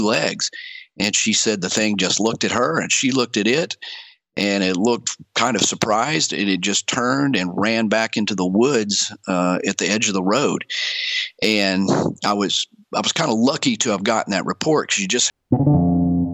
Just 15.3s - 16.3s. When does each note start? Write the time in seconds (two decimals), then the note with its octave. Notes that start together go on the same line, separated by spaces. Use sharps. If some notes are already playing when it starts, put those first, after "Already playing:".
15.52 B2
15.59 C#3
15.66 D3
15.74 F2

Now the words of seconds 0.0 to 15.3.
legs. And she said the thing just looked at her, and she looked at it, and it looked kind of surprised. And it just turned and ran back into the woods uh, at the edge of the road. And I was I was kind of lucky to have gotten that report because you just